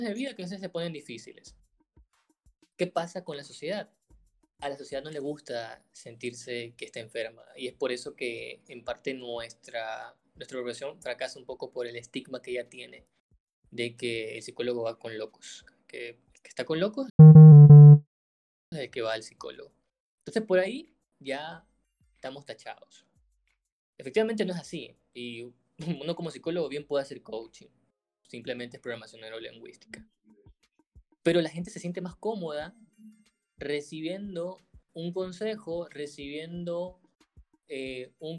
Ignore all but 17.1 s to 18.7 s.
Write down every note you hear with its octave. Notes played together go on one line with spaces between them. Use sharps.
D#3
D#3
D3
D3